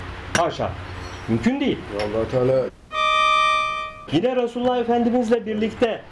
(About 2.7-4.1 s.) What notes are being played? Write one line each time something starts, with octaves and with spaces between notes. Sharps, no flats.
D#5 D6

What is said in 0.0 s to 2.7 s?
Haşa. Mümkün değil. allah Teala